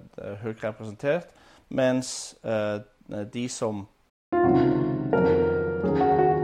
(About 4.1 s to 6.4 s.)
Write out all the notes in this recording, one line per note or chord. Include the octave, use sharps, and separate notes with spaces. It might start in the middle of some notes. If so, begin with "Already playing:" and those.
F4
C#2 C3 D#3 F#3 F#4
F2 D#3 F#3 A#4
D#2 C#3 F#3 G#4
F#4
F#4